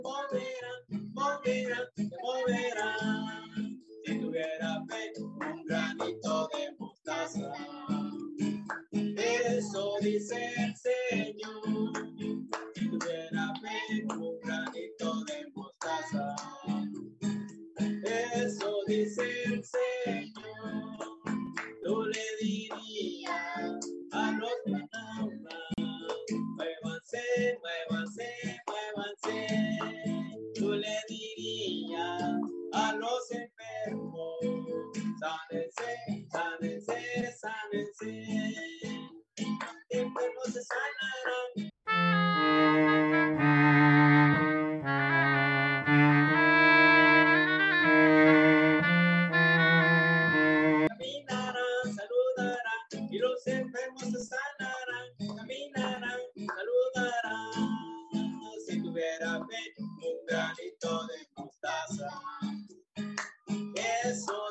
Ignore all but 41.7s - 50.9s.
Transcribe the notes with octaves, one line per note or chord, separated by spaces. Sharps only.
F3 A4
G#4
D#3
G#4
E4
D3 D#4
D#3
C#3 C#4
D4
E4
D#4
D4
D3 D4
D#4
D#3 E4
E4
F4
F#4
G4
F4
D#3 E4
D#4
C#4
D4
F3 D4
E3 F4
F#4
F4
D#3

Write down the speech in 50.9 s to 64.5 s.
caminarán, saludarán, y los enfermos se sanarán, caminarán, saludarán. Si tuviera fe, un granito de mostaza. Eso